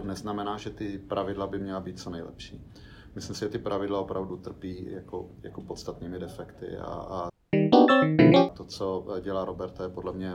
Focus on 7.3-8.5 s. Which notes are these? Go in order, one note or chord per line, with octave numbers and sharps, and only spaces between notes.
D#3 G3
A#3 B3 D4 D#4 F#4 G4
C4 C#5 E6 A6
D#3
B2 D3 D#3 F3 G#3 E4
F3 C#4 G4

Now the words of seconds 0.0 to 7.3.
neznamená, že ty pravidla by měla být co nejlepší. Myslím si, že ty pravidla opravdu trpí jako, jako podstatnými defekty a, a